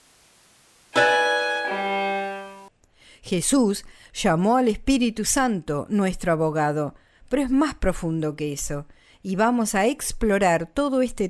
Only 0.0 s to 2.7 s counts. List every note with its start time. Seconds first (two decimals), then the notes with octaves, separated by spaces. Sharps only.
0.96 E4 B4 D5 G#5
1.68 G3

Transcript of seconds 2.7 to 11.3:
Jesús llamó al Espíritu Santo nuestro abogado, pero es más profundo que eso y vamos a explorar todo este